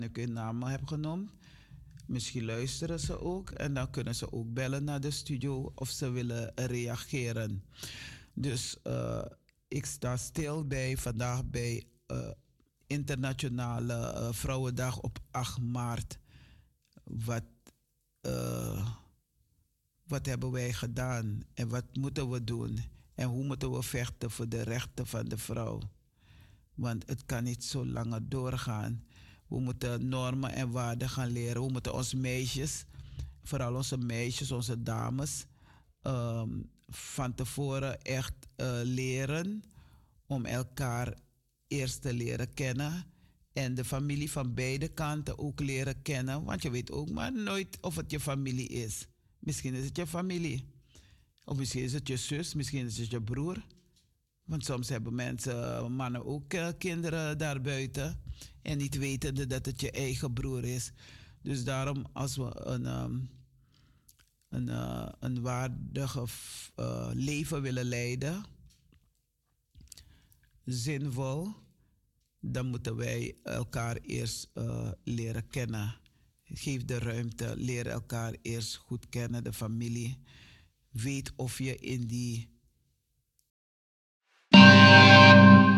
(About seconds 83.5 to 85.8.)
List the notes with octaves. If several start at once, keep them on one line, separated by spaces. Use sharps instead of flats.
G#2 C3 G3 G5 A#5 C6 G6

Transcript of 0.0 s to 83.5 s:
ik hun naam heb genoemd. Misschien luisteren ze ook en dan kunnen ze ook bellen naar de studio of ze willen reageren. Dus uh, ik sta stil bij vandaag bij uh, Internationale uh, Vrouwendag op 8 maart. Wat, wat hebben wij gedaan en wat moeten we doen? En hoe moeten we vechten voor de rechten van de vrouw? Want het kan niet zo langer doorgaan. We moeten normen en waarden gaan leren. We moeten onze meisjes, vooral onze meisjes, onze dames, um, van tevoren echt uh, leren om elkaar eerst te leren kennen. En de familie van beide kanten ook leren kennen. Want je weet ook maar nooit of het je familie is. Misschien is het je familie. Of misschien is het je zus, misschien is het je broer. Want soms hebben mensen, mannen ook uh, kinderen daarbuiten. En niet weten dat het je eigen broer is. Dus daarom, als we een, um, een, uh, een waardige uh, leven willen leiden, zinvol, dan moeten wij elkaar eerst leren kennen. Geef de ruimte, leer elkaar eerst goed kennen, de familie. Weet of je in die,